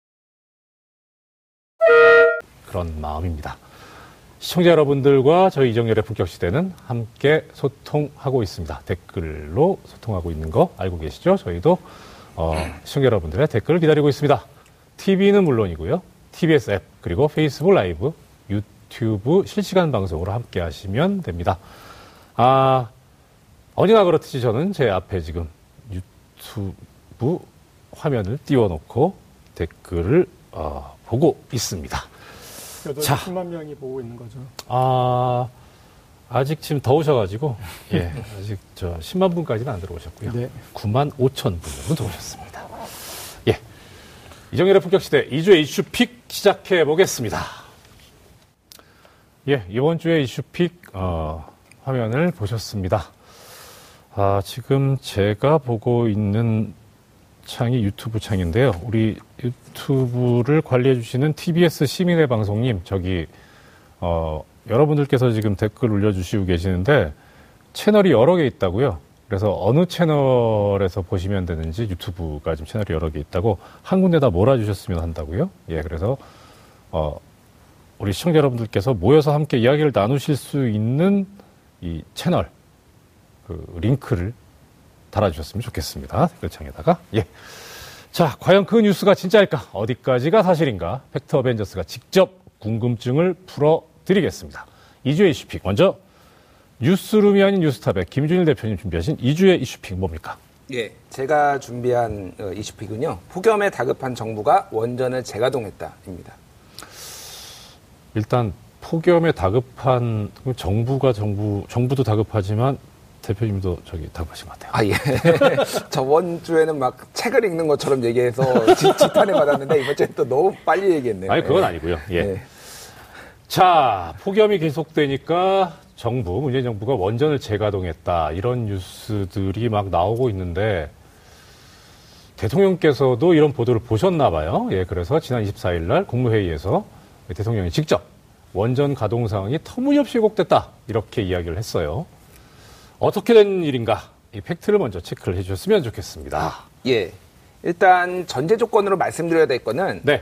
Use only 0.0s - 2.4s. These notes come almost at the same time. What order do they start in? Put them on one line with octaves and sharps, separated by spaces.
E5 D#5 A#4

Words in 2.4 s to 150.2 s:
그런 마음입니다. 시청자 여러분들과 저희 이정렬의 품격 시대는 함께 소통하고 있습니다. 댓글로 소통하고 있는 거 알고 계시죠? 저희도 어, 시청자 여러분들의 댓글을 기다리고 있습니다. TV는 물론이고요. TBS 앱 그리고 페이스북 라이브, 유튜브 실시간 방송으로 함께 하시면 됩니다. 아 언제나 그렇듯이 저는 제 앞에 지금 유튜브 화면을 띄워놓고 댓글을 어, 보고 있습니다. 그래도 자. 10만 명이 보고 있는 거죠. 아, 아직 지금 더우셔가지고, 예, 아직 저 10만 분까지는 안 들어오셨고요. 네. 9만 5천 분 정도 들어오셨습니다. 예. 이정열의 품격시대 2주의 이슈 픽 시작해 보겠습니다. 예, 이번 주에 이슈 픽, 어, 화면을 보셨습니다. 아, 지금 제가 보고 있는 창이 유튜브 창인데요. 우리 유튜브를 관리해 주시는 TBS 시민의 방송님, 저기, 어, 여러분들께서 지금 댓글 올려주시고 계시는데 채널이 여러 개 있다고요. 그래서 어느 채널에서 보시면 되는지 유튜브가 지금 채널이 여러 개 있다고 한 군데다 몰아주셨으면 한다고요. 예, 그래서, 어, 우리 시청자 여러분들께서 모여서 함께 이야기를 나누실 수 있는 이 채널, 그 링크를 달아주셨으면 좋겠습니다. 댓글창에다가. 예. 자, 과연 그 뉴스가 진짜일까? 어디까지가 사실인가? 팩트 어벤져스가 직접 궁금증을 풀어드리겠습니다. 2주의 이슈픽. 먼저, 뉴스룸이 아닌 뉴스탑의 김준일 대표님 준비하신 2주의 이슈픽 뭡니까? 예, 제가 준비한 어, 이슈픽은요. 폭염에 다급한 정부가 원전을 재가동했다입니다. 일단, 폭염에 다급한, 정부가 정부, 정부도 다급하지만 대표님도 저기 다급하신 것 같아요. 아, 예. 저번 주에는 막 책을 읽는 것처럼 얘기해서 지, 지탄을 받았는데 이번 주에 또 너무 빨리 얘기했네요. 아니, 그건 예. 아니고요. 예. 예. 자, 폭염이 계속되니까 정부, 문재인 정부가 원전을 재가동했다. 이런 뉴스들이 막 나오고 있는데 대통령께서도 이런 보도를 보셨나 봐요. 예, 그래서 지난 24일 날 국무회의에서 대통령이 직접 원전 가동 상황이 터무니없이 왜곡됐다. 이렇게 이야기를 했어요. 어떻게 된 일인가? 이 팩트를 먼저 체크를 해주셨으면 좋겠습니다. 예. 일단 전제 조건으로 말씀드려야 될 거는 네.